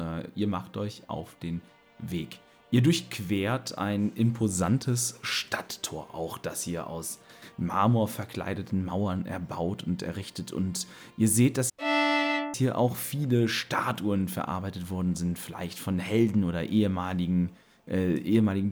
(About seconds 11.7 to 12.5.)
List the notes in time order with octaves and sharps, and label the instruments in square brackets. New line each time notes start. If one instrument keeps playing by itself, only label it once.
[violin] D4 E5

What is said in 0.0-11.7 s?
äh, ihr macht euch auf den Weg. Ihr durchquert ein imposantes Stadttor, auch das hier aus Marmor verkleideten Mauern erbaut und errichtet. Und ihr seht, dass